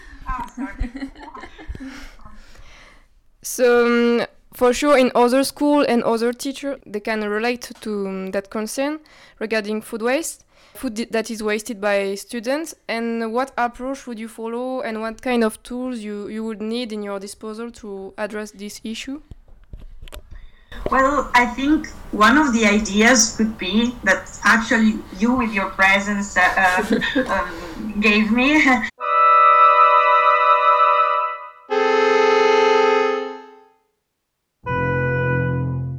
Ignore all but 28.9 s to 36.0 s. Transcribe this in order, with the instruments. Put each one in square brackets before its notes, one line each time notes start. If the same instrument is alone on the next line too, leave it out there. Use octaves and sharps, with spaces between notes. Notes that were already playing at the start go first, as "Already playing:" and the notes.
[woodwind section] B4 D5 D#5 B5 D#6 E6
[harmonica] C4 G#4 A4
[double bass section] F1 [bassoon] B4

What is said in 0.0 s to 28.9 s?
Sorry. so um, for sure in other school and other teacher they can relate to um, that concern regarding food waste. Food that is wasted by students. And what approach would you follow and what kind of tools you, you would need in your disposal to address this issue well, I think one of the ideas could be that actually you, with your presence, uh, um, gave me